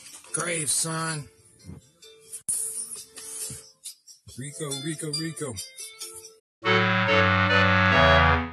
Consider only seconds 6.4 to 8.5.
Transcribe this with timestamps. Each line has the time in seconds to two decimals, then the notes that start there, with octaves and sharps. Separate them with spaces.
6.64 A2 F#3 F#4 A4
7.06 G2 F#3 A4 C#5
7.49 G2 F#3 B4 D5
7.91 E2 C#3 E3 C#5 E5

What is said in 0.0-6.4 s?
Grave, son. Rico, Rico, Rico.